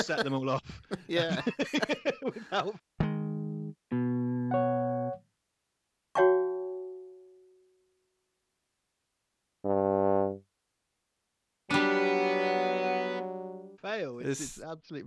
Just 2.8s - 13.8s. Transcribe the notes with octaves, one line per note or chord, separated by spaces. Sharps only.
D#3 G#3
B2
C#5 F#5
F#4 C#5 F5 G5 A5 C#6
G2
F#3 G3 B3 D4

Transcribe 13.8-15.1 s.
fail. It's, It's- it's absolute